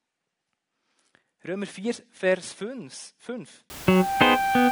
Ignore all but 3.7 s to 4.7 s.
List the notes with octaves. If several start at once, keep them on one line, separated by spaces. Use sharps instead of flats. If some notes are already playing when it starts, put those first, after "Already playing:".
F#3 G5
B3 D#4 G#4 C5
B3